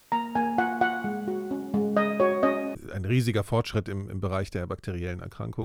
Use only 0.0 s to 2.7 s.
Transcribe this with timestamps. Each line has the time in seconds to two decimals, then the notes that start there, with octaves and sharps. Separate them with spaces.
0.12 A#3 A#5
0.35 A#3 G#5
0.58 F4 F#5
0.81 F4 F#5
1.04 G#3
1.28 F#4
1.51 C#4
1.74 G#3
1.97 G#3 D#5
2.20 F#4 C#5
2.43 C#4 D#5